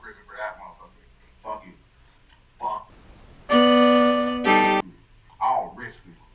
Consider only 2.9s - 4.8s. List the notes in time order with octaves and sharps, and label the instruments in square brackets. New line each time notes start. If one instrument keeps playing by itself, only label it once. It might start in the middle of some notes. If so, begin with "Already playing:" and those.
[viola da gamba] B3 [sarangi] D5
[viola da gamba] G3 D#4 G4 [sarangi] A4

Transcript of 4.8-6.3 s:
it. I'll risk it.